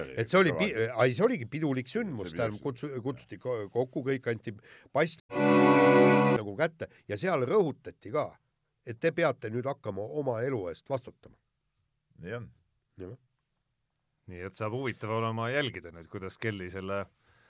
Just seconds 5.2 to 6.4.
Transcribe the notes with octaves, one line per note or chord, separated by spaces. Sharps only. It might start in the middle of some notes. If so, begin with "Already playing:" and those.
C#3 G#3 D4 F#4 B4